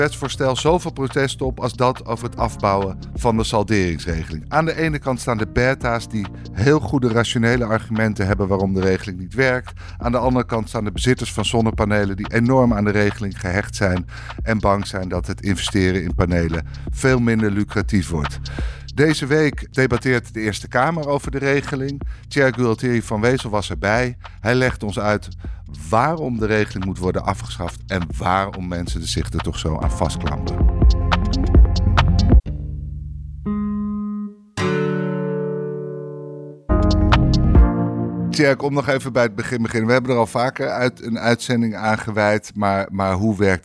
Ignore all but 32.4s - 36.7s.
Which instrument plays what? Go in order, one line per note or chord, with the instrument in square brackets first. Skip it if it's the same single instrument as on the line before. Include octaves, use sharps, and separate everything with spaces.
[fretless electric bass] G#1 D2
[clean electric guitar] G#3
[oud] D3 F#3